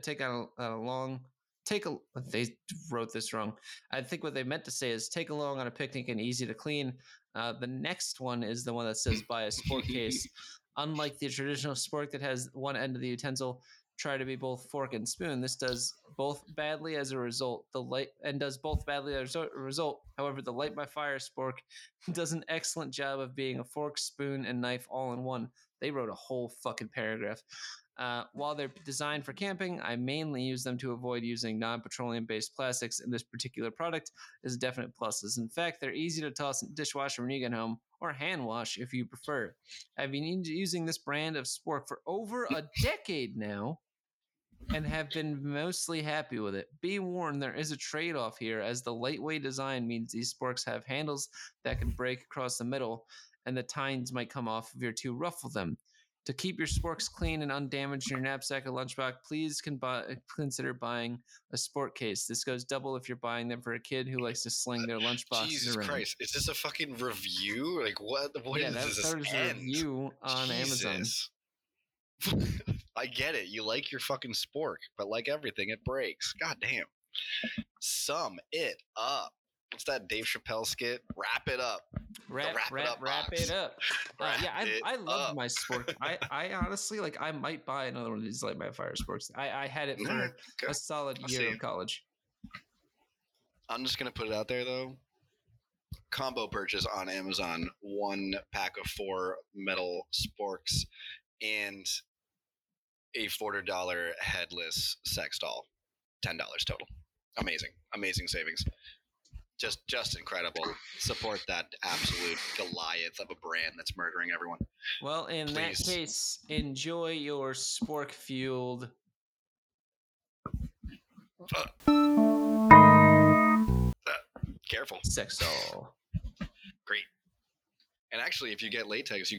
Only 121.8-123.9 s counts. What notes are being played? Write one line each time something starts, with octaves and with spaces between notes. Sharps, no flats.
D4 E6
A3
G#2 D#3 D#4 D#5 B5 C6
B1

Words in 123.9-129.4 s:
uh, careful. sex doll. Great. And actually, if you get latex, you